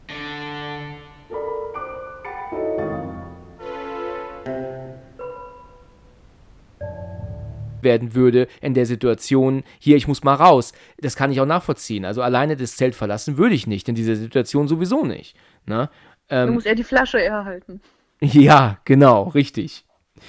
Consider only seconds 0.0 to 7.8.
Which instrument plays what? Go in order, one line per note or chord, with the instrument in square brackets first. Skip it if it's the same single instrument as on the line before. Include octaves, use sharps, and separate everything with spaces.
[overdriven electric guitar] D3
[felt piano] A4 A#4 D5 B5
C5 D6 F#6 D7
F#5 G5 B5 A6 C#7
D#4 E4 F#4 A4 C#5 D#5
G#1 D#3 F5 C#6 D#6 A6
F2
[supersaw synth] C#4 F4 B4 [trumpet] A4
[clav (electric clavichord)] C3
[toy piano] B4 B5
[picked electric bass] F#2 A2 F3 [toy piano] D5
[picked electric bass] G#1 D2 A2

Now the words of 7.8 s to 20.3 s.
werden würde in der Situation, hier, ich muss mal raus. Das kann ich auch nachvollziehen. Also alleine das Zelt verlassen würde ich nicht, in dieser Situation sowieso nicht. Ne? Ähm, du musst eher die Flasche erhalten. Ja, genau, richtig.